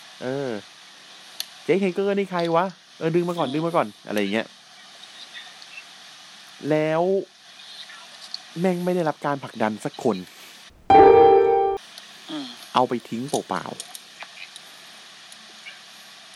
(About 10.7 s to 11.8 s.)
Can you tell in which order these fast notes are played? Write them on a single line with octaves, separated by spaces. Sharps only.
G5 A4 G4 A#4